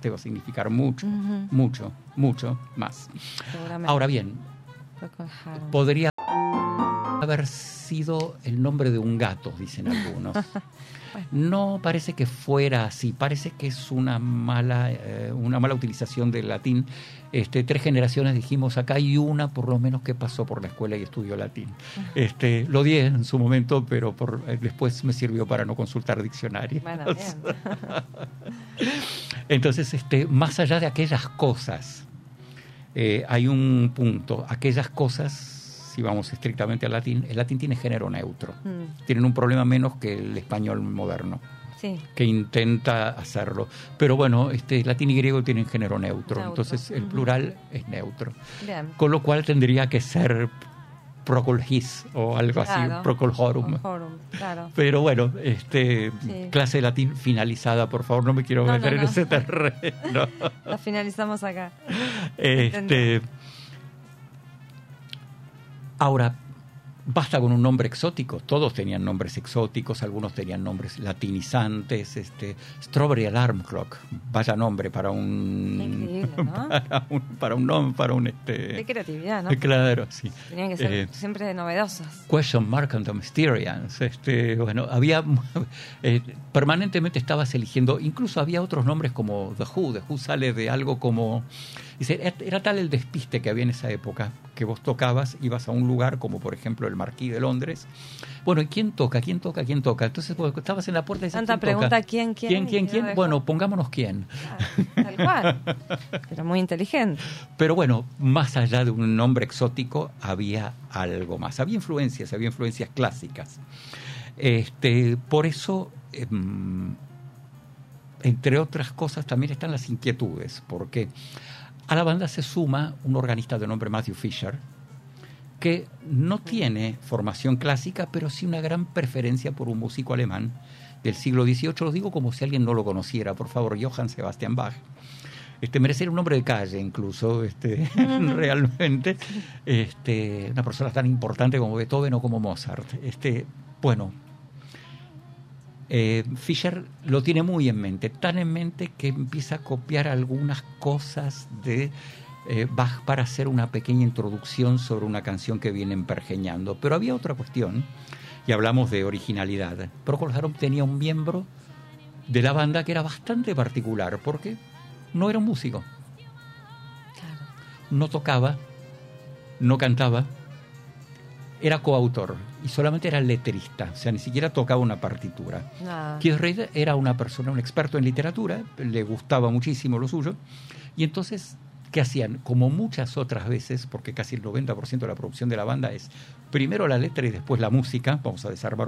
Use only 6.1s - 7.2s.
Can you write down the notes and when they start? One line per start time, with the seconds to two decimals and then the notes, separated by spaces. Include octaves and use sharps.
6.18 A5
6.28 F3 G5 A#5
6.53 A2 A5 C6
6.79 A2 A#5 D6
7.04 C4 C6 D#6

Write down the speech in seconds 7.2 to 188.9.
haber sido el nombre de un gato, dicen algunos. No parece que fuera así, parece que es una mala, eh, una mala utilización del latín. Este, tres generaciones dijimos acá y una por lo menos que pasó por la escuela y estudió latín. Este, lo di en su momento, pero por, eh, después me sirvió para no consultar diccionarios. Bueno. Entonces, este, más allá de aquellas cosas, eh, hay un punto. Aquellas cosas, si vamos estrictamente al latín, el latín tiene género neutro. Mm, Tienen un problema menos que el español moderno, sí. que intenta hacerlo. Pero bueno, este, latín y griego tienen género neutro, Neutro, entonces el plural es neutro. Bien. Con lo cual tendría que ser procolhis o algo Claro. así, procolhorum. Forum, claro. Pero bueno, este Sí. clase de latín finalizada, por favor, no me quiero No, meter no, en no. ese terreno. La finalizamos acá. Este, ahora, basta con un nombre exótico. Todos tenían nombres exóticos, algunos tenían nombres latinizantes. Este, Strawberry Alarm Clock, vaya nombre para un. Para un, para un nom- para un Qué este. creatividad, ¿no? Claro, sí. Tenían que ser Eh, siempre novedosas. Question Mark and the Mysterians. Este, bueno, había eh, permanentemente estabas eligiendo, incluso había otros nombres como The Who. The Who sale de algo como dice, era- era tal el despiste que había en esa época que vos tocabas, ibas a un lugar como por ejemplo el Marquis de Londres. Bueno, ¿y quién toca? ¿Quién toca? ¿Quién toca? Entonces vos estabas en la puerta y decías, Tanta ¿quién toca? pregunta, ¿quién, quién? ¿Quién, quién, quién? Bueno, pongámonos quién. Ah, Tal cual. Pero muy inteligente. Pero bueno, más allá de un nombre exótico, había algo más. Había influencias, había influencias clásicas. Este, por eso, em, entre otras cosas, también están las inquietudes, porque a la banda se suma un organista de nombre Matthew Fisher, que no tiene formación clásica, pero sí una gran preferencia por un músico alemán del siglo XVIII. Lo digo como si alguien no lo conociera, por favor, Johann Sebastian Bach. Este, merecería un nombre de calle incluso, este, realmente. Este, una persona tan importante como Beethoven o como Mozart. Este, bueno, eh, Fischer lo tiene muy en mente, tan en mente que empieza a copiar algunas cosas de eh, Bach para hacer una pequeña introducción sobre una canción que vienen pergeñando. Pero había otra cuestión, y hablamos de originalidad. Procol Harum tenía un miembro de la banda que era bastante particular, porque no era un músico, no tocaba, no cantaba, era coautor y solamente era letrista, o sea, ni siquiera tocaba una partitura. Nada. Keith Reid era una persona, un experto en literatura, le gustaba muchísimo lo suyo, y entonces, ¿qué hacían? Como muchas otras veces, porque casi el 90% de la producción de la banda es primero la letra y después la música, vamos a desarmar